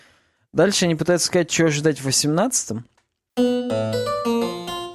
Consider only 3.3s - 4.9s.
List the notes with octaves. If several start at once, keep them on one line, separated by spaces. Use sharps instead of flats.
B3
A2
B4
D5
A#3
F3
F4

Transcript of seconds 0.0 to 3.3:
Дальше они пытаются сказать, что ожидать в 18-м.